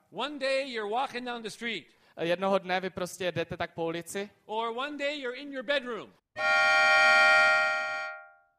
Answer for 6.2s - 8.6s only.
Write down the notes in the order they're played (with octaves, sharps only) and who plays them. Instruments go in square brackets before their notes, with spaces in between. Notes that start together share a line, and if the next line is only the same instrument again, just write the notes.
[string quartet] D#5 F5 G5 C#6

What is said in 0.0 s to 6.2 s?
One day you're walking down the street, Jednoho dne vy prostě jdete tak po ulici, or one day you're in your bedroom,